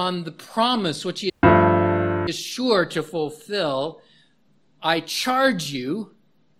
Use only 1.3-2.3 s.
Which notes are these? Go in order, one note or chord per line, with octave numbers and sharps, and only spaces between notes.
G2 F3 A3